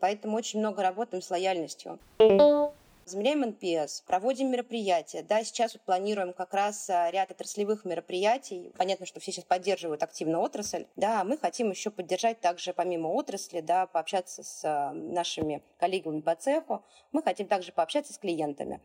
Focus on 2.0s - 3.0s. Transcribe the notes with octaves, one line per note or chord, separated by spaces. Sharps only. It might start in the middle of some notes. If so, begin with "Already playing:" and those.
A3
G3
D4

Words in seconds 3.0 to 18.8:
Замеряем NPS, проводим мероприятия, да, сейчас вот планируем как раз ряд ряд отраслевых мероприятий. Понятно, что все сейчас поддерживают активно отрасль. Да, мы хотим еще поддержать также помимо отрасли, да, пообщаться с э, нашими коллегами по цеху. Мы хотим также пообщаться с клиентами.